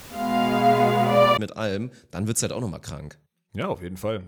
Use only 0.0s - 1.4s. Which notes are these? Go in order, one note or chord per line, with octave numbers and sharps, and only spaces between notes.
B2 G#3 B3 F5
D5